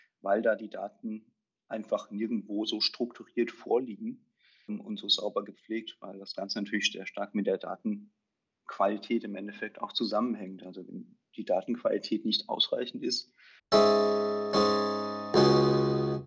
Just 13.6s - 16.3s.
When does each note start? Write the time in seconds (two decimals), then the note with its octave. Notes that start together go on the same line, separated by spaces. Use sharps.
13.72 G#2 G#3 C#4 E5
14.53 G#2 G#3 C#4
15.34 C#2 B2 G#3 C#4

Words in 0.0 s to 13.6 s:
weil da die Daten einfach nirgendwo so strukturiert vorliegen und so sauber gepflegt, weil das Ganze natürlich sehr stark mit der Datenqualität im Endeffekt auch zusammenhängt. Also wenn die Datenqualität nicht ausreichend ist